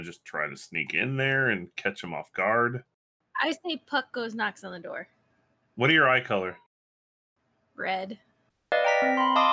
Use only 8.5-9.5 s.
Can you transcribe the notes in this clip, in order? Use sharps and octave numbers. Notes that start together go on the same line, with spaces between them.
B4 D5 D#5 F5
G5 A#5 B6
C4
B5 C6
D#5 F5 A5 C6 D6 D#6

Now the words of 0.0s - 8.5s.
just try to sneak in there and catch them off guard? I say Puck goes knocks on the door. What are your eye color? Red.